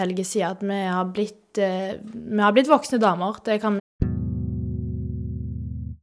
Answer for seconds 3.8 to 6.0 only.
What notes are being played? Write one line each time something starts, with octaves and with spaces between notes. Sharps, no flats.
D#2 G#2 B2 F#3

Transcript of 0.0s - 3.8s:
Helge sier, at vi har blitt, vi har blitt voksne damer, det kan